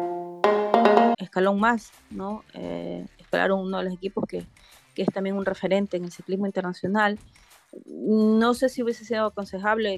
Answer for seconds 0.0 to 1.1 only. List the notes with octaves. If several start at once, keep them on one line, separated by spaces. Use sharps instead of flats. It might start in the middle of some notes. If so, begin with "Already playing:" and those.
Already playing: F3
G#3
A#3
G#3
A#3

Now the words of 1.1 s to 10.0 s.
escalón más, ¿no? Eh, escalar uno de los equipos que, que, es también un referente en el ciclismo internacional. No sé si hubiese sido aconsejable